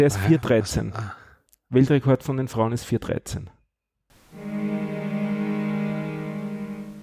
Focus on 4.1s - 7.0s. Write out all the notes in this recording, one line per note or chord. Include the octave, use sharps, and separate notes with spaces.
D#3 G3 G#3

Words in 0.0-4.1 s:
Der ist 4,13. Ah. Weltrekord von den Frauen ist 4,13.